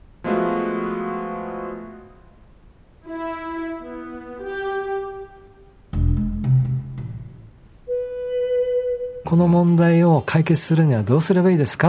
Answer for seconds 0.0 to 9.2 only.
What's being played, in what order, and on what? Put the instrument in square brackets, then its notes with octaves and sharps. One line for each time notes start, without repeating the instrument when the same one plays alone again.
[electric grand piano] F3 G#3 A3 B3 F4 F#4
[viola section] E4
B3
G4
[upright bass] E1
G#3
C3
E4
A1
[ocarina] B4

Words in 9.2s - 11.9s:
この問題を解決するにはどうすればいいですか？